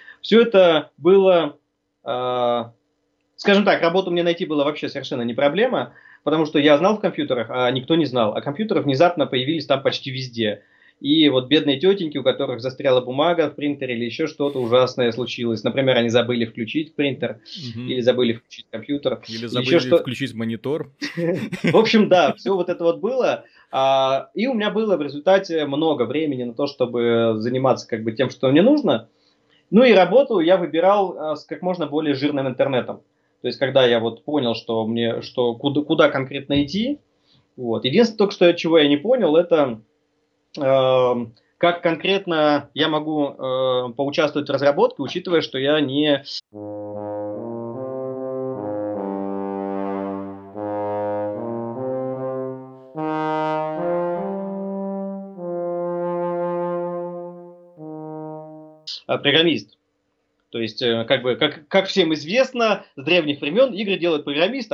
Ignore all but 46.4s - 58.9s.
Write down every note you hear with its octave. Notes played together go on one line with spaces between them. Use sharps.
G#2
G#2
A#2
C3
C3
G#2
G2
G#2
A#2
C3
C3
D#3
F3
G3
F3
D#3